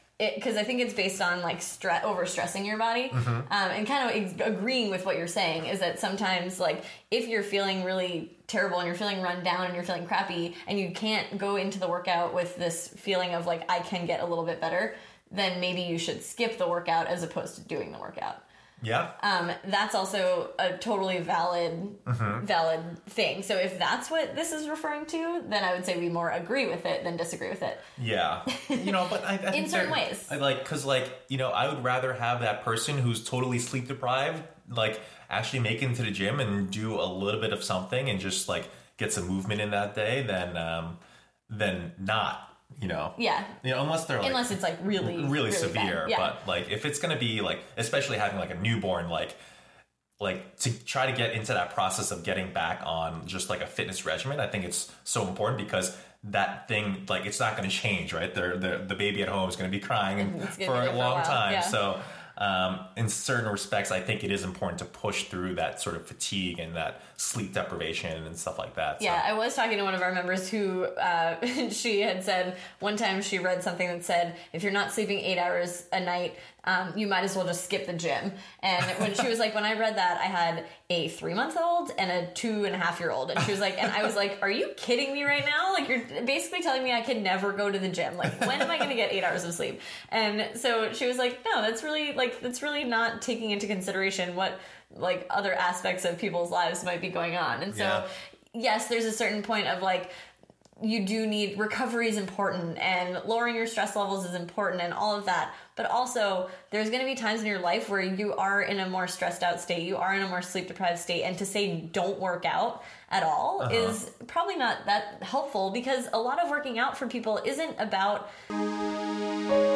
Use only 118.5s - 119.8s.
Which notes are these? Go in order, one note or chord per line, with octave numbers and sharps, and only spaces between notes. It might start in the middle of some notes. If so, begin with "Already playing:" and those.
Already playing: G#3 D#4 G#4
C#5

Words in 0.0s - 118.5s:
because I think it's based on like stress, over stressing your body, um, and kind of agreeing with what you're saying is that sometimes like if you're feeling really terrible and you're feeling run down and you're feeling crappy and you can't go into the workout with this feeling of like I can get a little bit better, then maybe you should skip the workout as opposed to doing the workout. Yeah. Um, that's also a totally valid valid thing. So if that's what this is referring to, then I would say we more agree with it than disagree with it. Yeah, you know, but I, I think certain ways. I like because like you know, I would rather have that person who's totally sleep deprived, like actually make it into the gym and do a little bit of something and just like get some movement in that day than um than not. You know, Yeah. You know, unless they're like Unless it's like really really, bad. severe. Yeah. But like if it's gonna be like, especially having like a newborn, like like to try to get into that process of getting back on just like a fitness regimen, I think it's so important because that thing like it's not going to change, right? They're, the the baby at home is going to be crying for a for a long while, time. yeah. So um, in certain respects, I think it is important to push through that sort of fatigue and that sleep deprivation and stuff like that. So- Yeah, I was talking to one of our members who uh, she had said one time she read something that said if you're not sleeping eight hours a night, um, you might as well just skip the gym. And when she was like, when I read that, I had a three month old and a two and a half year old, and she was like, and I was like, are you kidding me right now? Like you're basically telling me I can never go to the gym. Like when am I going to get eight hours of sleep? And so she was like, no, that's really like that's really not taking into consideration what like other aspects of people's lives might be going on. And so Yeah. yes, there's a certain point of like you do need recovery is important and lowering your stress levels is important and all of that. But also, there's going to be times in your life where you are in a more stressed out state, you are in a more sleep deprived state, and to say don't work out at all uh-huh. is probably not that helpful because a lot of working out for people isn't about